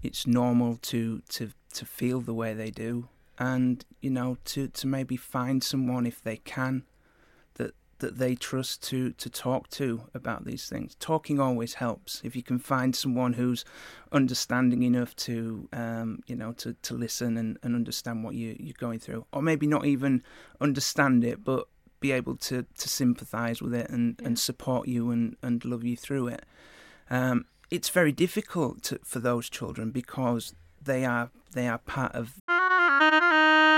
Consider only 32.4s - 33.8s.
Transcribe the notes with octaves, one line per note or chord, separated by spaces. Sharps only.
F4
F#4
F#4
F4
C#4
D#4
D#4
F4
D#4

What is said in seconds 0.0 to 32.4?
It's normal to to to feel the way they do, and you know to to maybe find someone if they can that they trust to to talk to about these things. Talking always helps. If you can find someone who's understanding enough to um, you know to, to listen and, and understand what you, you're going through, or maybe not even understand it, but be able to, to sympathise with it and, yeah. and support you and, and love you through it. Um, it's very difficult to, for those children because they are they are part of